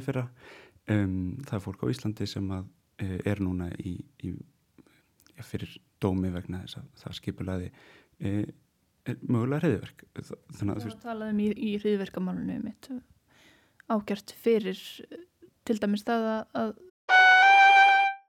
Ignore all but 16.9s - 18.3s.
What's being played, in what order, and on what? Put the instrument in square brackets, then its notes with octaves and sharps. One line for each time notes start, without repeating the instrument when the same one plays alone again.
[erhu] F#5
G5